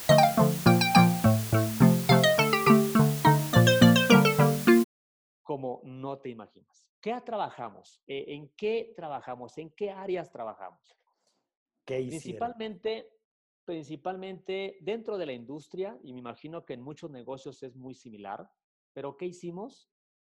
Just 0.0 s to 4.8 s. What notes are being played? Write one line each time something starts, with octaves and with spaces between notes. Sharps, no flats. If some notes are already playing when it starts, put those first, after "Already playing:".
D3 F3 A3 D#5
G5
F5
D3 F3 A3
A#2 F3 A#3 G5
G5
A#2 F3 A#3 G5
A2 A3
A2 A3
C3 F3 A3
C3 F3 A3 F5
D#5
D3 A3 A4
G4
D3 A3 G4
D3 A3
D3 A3 D#4
A#2 F3 A#3 D5
C5
A#2 F3 A#3 D5
C5
D3 G3 A#3 A#4
A4
D3 G3 A#3
A#3 F4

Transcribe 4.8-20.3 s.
como no te imaginas. ¿Qué trabajamos? E, ¿En qué trabajamos? ¿En qué áreas trabajamos? ¿Qué principalmente, principalmente dentro de la industria, y me imagino que en muchos negocios es muy similar, pero ¿qué hicimos?